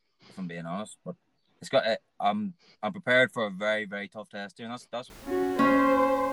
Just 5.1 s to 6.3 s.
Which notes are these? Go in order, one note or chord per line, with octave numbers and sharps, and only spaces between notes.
C#4 F#4
C#4 C5